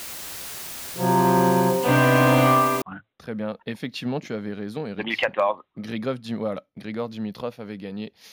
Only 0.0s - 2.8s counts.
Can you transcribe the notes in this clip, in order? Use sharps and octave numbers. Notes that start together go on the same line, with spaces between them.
C3 F3 F#3
C3 B3 D4 D#4 C5
G4